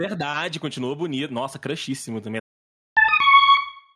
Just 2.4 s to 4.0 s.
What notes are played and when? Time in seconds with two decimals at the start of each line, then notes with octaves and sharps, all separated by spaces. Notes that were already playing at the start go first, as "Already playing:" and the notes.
2.97 A5
3.08 D#6
3.20 C#6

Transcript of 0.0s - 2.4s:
Verdade, continua bonito. Nossa, crushíssimo também.